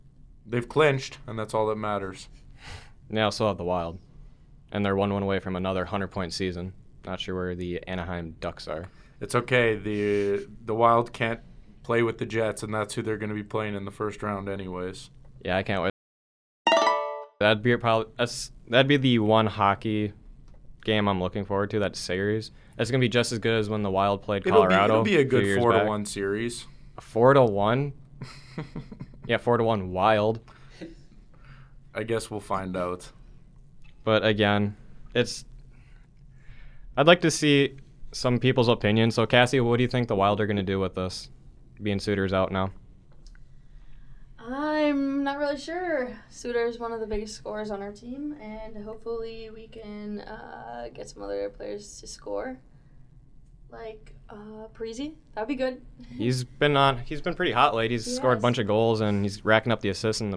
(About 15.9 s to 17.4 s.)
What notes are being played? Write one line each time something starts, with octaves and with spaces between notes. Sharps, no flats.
A4 D5 E5 A#5 B5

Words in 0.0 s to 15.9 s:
they've clinched, and that's all that matters. They also have the Wild, and they're one one away from another hundred-point season. Not sure where the Anaheim Ducks are. It's okay. The the Wild can't play with the Jets, and that's who they're going to be playing in the first round, anyways. Yeah, I can't wait.